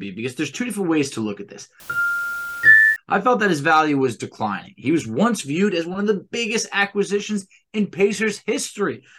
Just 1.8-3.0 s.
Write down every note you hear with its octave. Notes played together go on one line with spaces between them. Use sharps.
F6
A6 A#6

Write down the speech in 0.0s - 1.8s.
be because there's two different ways to look at this.